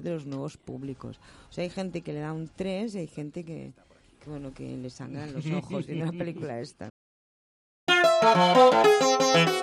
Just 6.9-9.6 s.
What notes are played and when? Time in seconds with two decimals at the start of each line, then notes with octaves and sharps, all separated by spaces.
7.88 F4
8.04 E5
8.22 A3
8.35 F3
8.55 B3
8.72 A2
8.84 G#4
9.01 C4
9.20 C4
9.34 E3
9.47 F#4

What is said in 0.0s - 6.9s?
de los nuevos públicos. O sea, hay gente que le da un 3 y hay gente que, que, bueno, que le sangran los ojos viendo la película esta,